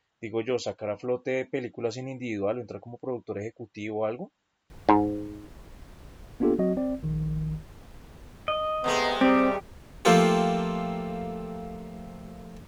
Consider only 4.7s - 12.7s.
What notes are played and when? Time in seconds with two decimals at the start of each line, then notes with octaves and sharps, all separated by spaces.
4.89 G#2
6.40 A#3 B3 D4 F4 G4 A4
6.59 F#3 C4 F#4 D#5
6.77 C4 D5
7.03 A#1 D#3
8.48 D#5
8.84 C3 G#3 A3 B3
9.21 G3 C4 G4
10.05 F3 A3 A#3 C4 F4 G4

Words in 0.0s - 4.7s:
digo yo, sacar a flote películas en individual o entrar como productor ejecutivo o algo,